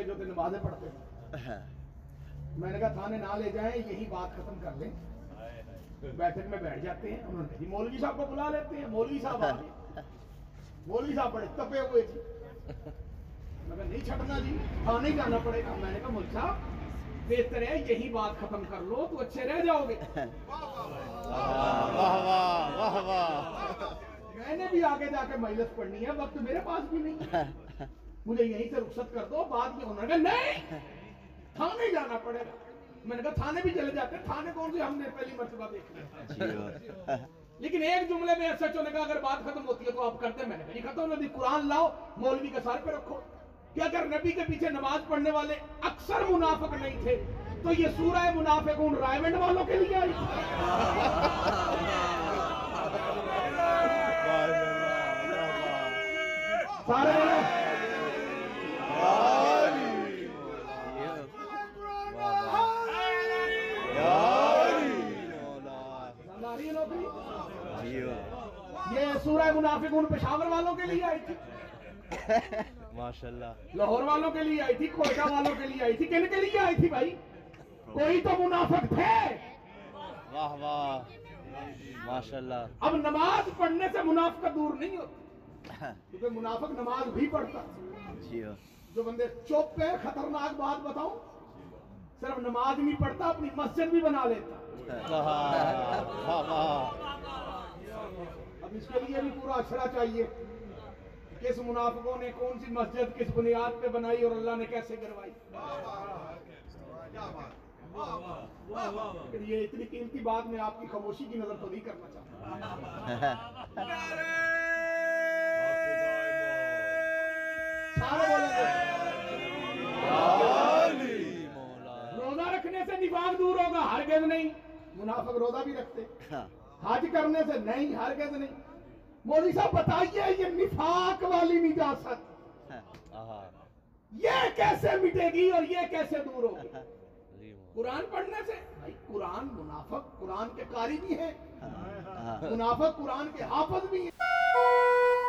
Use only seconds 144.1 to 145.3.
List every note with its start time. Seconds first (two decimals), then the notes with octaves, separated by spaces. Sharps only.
144.20 F5 F#5
144.55 B4